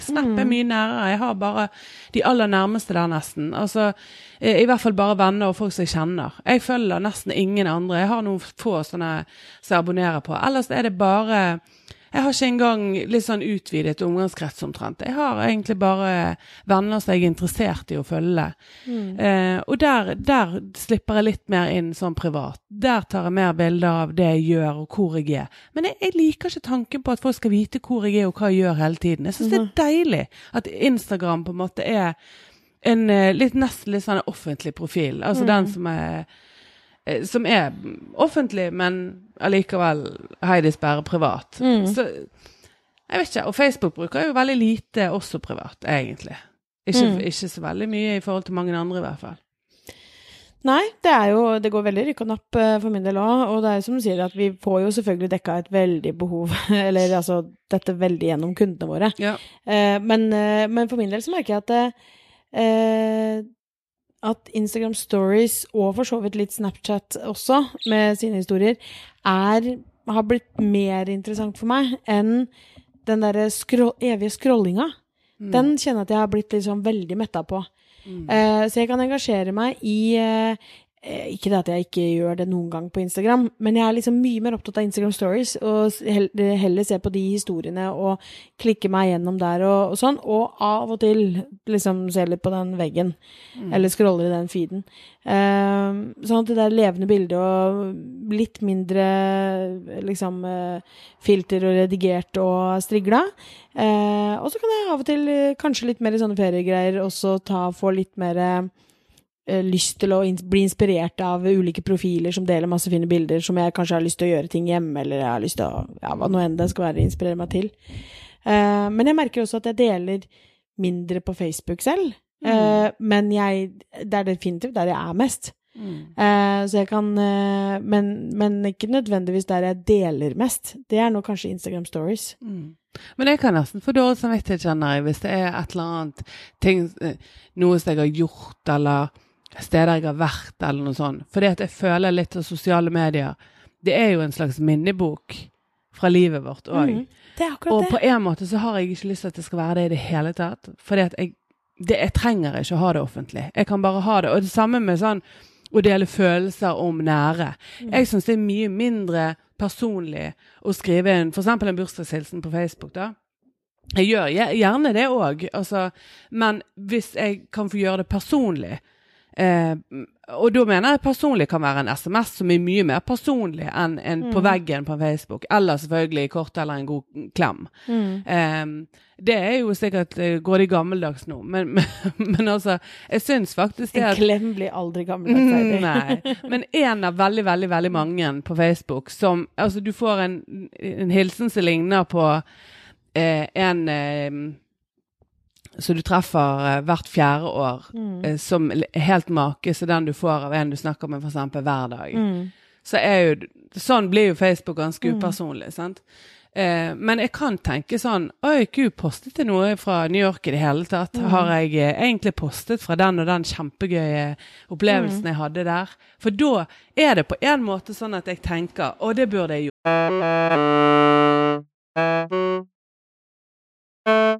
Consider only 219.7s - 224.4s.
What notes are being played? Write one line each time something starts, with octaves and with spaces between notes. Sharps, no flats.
E3
F#3
E3
E3
D3
E3
F#3
A3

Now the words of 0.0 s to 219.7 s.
Snap er mye nærere. Jeg har bare de aller nærmeste der, nesten. Altså, eh, I hvert fall bare venner og folk som jeg kjenner. Jeg følger nesten ingen andre. Jeg har noen få sånne som jeg abonnerer på. Ellers er det bare jeg har ikke engang litt sånn utvidet omgangskrets omtrent. Jeg har egentlig bare venner som jeg er interessert i å følge. Mm. Eh, og der, der, slipper jeg litt mer inn sånn privat. Der tar jeg mer bilder av det jeg gjør og hvor jeg er. Men jeg, jeg liker ikke tanken på at folk skal vite hvor jeg er og hva jeg gjør hele tiden. Jeg syns mm. det er mhm. deilig at Instagram på en måte er en eh, litt nesten litt sånn offentlig profil. Altså mm. den som er Eh, som er offentlig, men allikevel Heidis bare privat. Mm. Så jeg vet ikke. Og Facebook bruker jo veldig lite også privat, egentlig. Ikke, mm. ikke, så veldig mye i forhold til mange andre, i hvert fall. Nei, det er jo Det går veldig rykk og napp uh, for min del òg. Og det er jo som du sier, at vi får jo selvfølgelig dekka et veldig behov, eller altså dette veldig gjennom kundene våre. Ja. Uh, men, uh, men, for min del så merker jeg at at Instagram Stories, og for så vidt litt Snapchat også, med sine historier, er, har blitt mer interessant for meg enn den derre scroll, evige scrollinga. Mm. Den kjenner jeg at jeg har blitt liksom veldig metta på. Mm. Uh, så jeg kan engasjere meg i, uh, ikke det at jeg ikke gjør det noen gang på Instagram, men jeg er liksom mye mer opptatt av Instagram Stories, og heller se på de historiene og klikke meg gjennom der og, og sånn, og av og til liksom se litt på den veggen, mm. eller scrolle i den feeden. Uh, sånn at det der levende bildet og litt mindre liksom uh, filter og redigert og strigla. Uh, og så kan jeg av og til kanskje litt mer i sånne feriegreier også ta, få litt mer Eh, lyst til å bli inspirert av ulike profiler som deler masse fine bilder, som jeg kanskje har lyst til å gjøre ting hjemme, eller jeg har lyst til å Ja, hva nå enn det skal være, inspirere meg til. Uh, men jeg merker også at jeg deler mindre på Facebook selv. Mm. Uh, men jeg Det er definitivt der jeg er mest. Mm. Uh, så jeg kan men, men, ikke nødvendigvis der jeg deler mest. Det er nå kanskje Instagram Stories. Mm. Men jeg kan nesten få dårlig samvittighet, kjenner jeg, hvis det er et eller annet ting Noe som jeg har gjort, eller steder jeg har vært, eller noe sånt. Fordi at jeg føler litt av sosiale medier Det er jo en slags minnebok fra livet vårt òg. Mm, og på en måte så har jeg ikke lyst til at det skal være det i det hele tatt. Fordi at jeg det, Jeg trenger ikke å ha det offentlig. Jeg kan bare ha det. Og det samme med sånn å dele følelser om nære. Mm. Jeg syns det er mye mindre personlig å skrive en, f.eks. en bursdagshilsen på Facebook. da. Jeg gjør gjerne det òg, altså, men hvis jeg kan få gjøre det personlig, Eh, og da mener jeg personlig kan være en SMS som er mye mer personlig enn en mm. på veggen på Facebook. Eller selvfølgelig kort eller en god klem. Mm. Eh, det er jo sikkert eh, Går det gammeldags nå? Men, men, men, altså, jeg syns faktisk det at En klem blir aldri gammeldags. nei. Men en av veldig, veldig veldig mange på Facebook som Altså, du får en, en hilsen som ligner på eh, en eh, så du treffer uh, hvert fjerde år, mm. uh, som helt make som den du får av en du snakker med f.eks. hver dag. Mm. Så er jo Sånn blir jo Facebook ganske mm. upersonlig, sant. Eh, men jeg kan tenke sånn Oi, gud, postet jeg noe fra New York i det hele tatt? Mm. Har jeg eh, egentlig postet fra den og den kjempegøye opplevelsen mm. jeg hadde der? For da er det på en måte sånn at jeg tenker Å, det burde jeg